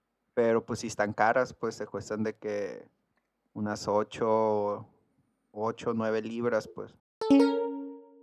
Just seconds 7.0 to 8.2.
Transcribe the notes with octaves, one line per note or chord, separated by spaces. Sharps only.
A4
C#4
A#4